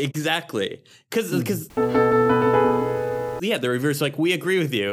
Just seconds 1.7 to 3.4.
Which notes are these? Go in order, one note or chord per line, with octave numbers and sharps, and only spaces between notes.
B2 A4
B2 A4
B2 A4
B2 B4
B2 A4
G#4 B4
B2
B2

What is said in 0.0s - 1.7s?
exactly. Because because